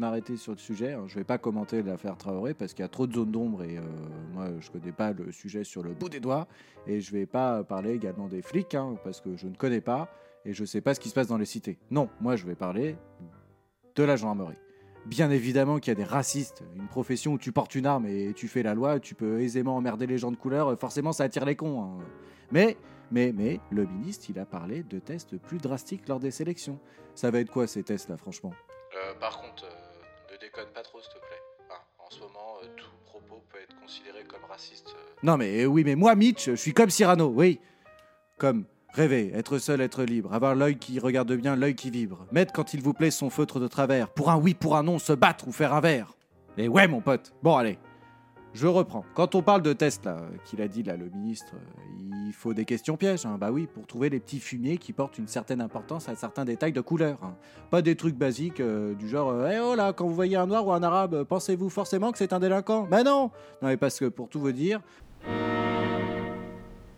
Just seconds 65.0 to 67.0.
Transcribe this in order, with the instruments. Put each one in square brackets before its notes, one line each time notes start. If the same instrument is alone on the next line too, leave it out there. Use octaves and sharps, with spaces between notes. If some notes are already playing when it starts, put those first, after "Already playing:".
[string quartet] A2 F#3 A#3 D#4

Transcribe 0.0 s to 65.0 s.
m'arrêter sur le sujet. hein. Je vais pas commenter l'affaire Traoré parce qu'il y a trop de zones d'ombre et euh, moi je connais pas le sujet sur le bout des doigts. Et je vais pas parler également des flics hein, parce que je ne connais pas et je sais pas ce qui se passe dans les cités. Non, moi je vais parler de la gendarmerie. Bien évidemment qu'il y a des racistes, une profession où tu portes une arme et tu fais la loi, tu peux aisément emmerder les gens de couleur, forcément ça attire les cons. hein. Mais, mais, mais, le ministre, il a parlé de tests plus drastiques lors des sélections. Ça va être quoi ces tests là, franchement? Euh, Par contre, euh, ne déconne pas trop, s'il te plaît. Hein, en ce moment, euh, tout propos peut être considéré comme raciste. euh. Non mais euh, oui, mais moi, Mitch, je suis comme Cyrano, oui. Comme rêver, être seul, être libre, avoir l'œil qui regarde bien, l'œil qui vibre, mettre quand il vous plaît son feutre de travers, pour un oui, pour un non, se battre ou faire un verre. Et ouais, mon pote. Bon, allez. Je reprends. Quand on parle de tests, là, qu'il a dit là, le ministre, il faut des questions pièges. hein. Bah oui, pour trouver les petits fumiers qui portent une certaine importance à certains détails de couleur. hein. Pas des trucs basiques euh, du genre, euh, eh oh là, quand vous voyez un noir ou un arabe, pensez-vous forcément que c'est un délinquant? Mais non Non, mais parce que pour tout vous dire,